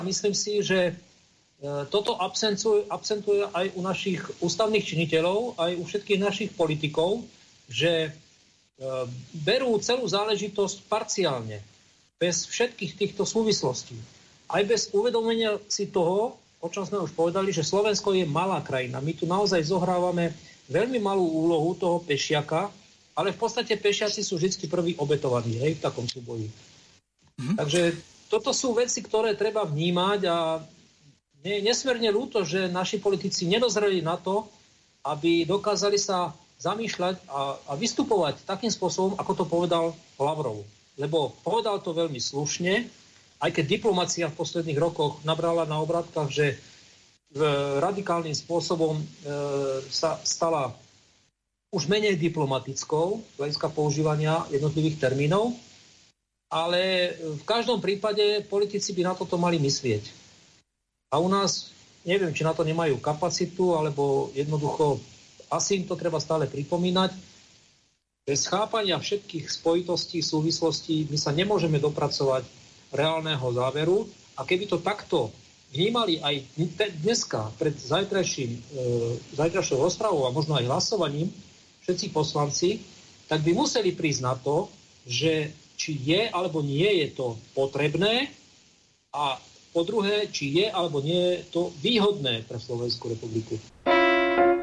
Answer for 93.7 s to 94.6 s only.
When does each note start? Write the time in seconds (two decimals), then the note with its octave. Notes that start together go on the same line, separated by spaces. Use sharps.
93.86 C#4 E4 F4
94.38 C#4 F4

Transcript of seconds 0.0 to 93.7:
myslím si, že toto absentuje, absentuje aj u našich ústavných činiteľov, aj u všetkých našich politikov, že e, berú celú záležitosť parciálne bez všetkých týchto súvislostí. Aj bez uvedomenia si toho, o čom sme už povedali, že Slovensko je malá krajina. My tu naozaj zohrávame veľmi malú úlohu toho pešiaka, ale v podstate pešiaci sú vždy prvý obetovaní hej, v takom súboji. Mm-hmm. Takže toto sú veci, ktoré treba vnímať a je nesmierne ľúto, že naši politici nedozreli na to, aby dokázali sa zamýšľať a, a vystupovať takým spôsobom, ako to povedal Lavrov lebo povedal to veľmi slušne, aj keď diplomacia v posledných rokoch nabrala na obratkách, že e, radikálnym spôsobom e, sa stala už menej diplomatickou hľadiska používania jednotlivých termínov, ale v každom prípade politici by na toto mali myslieť. A u nás, neviem, či na to nemajú kapacitu, alebo jednoducho asi im to treba stále pripomínať, bez chápania všetkých spojitostí, súvislostí my sa nemôžeme dopracovať reálneho záveru. A keby to takto vnímali aj dneska pred zajtrajším, e, zajtrajšou rozprávou a možno aj hlasovaním všetci poslanci, tak by museli prísť na to, že či je alebo nie je to potrebné a po druhé, či je alebo nie je to výhodné pre Slovenskú republiku.